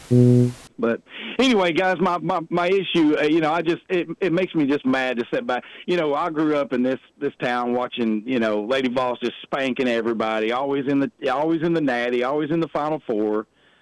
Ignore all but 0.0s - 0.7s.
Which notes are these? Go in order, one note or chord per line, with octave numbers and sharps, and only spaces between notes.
B2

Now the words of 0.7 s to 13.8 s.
But anyway, guys, my my my issue, uh, you know, I just it it makes me just mad to sit back. You know, I grew up in this this town watching, you know, Lady Vols just spanking everybody, always in the always in the Natty, always in the Final Four.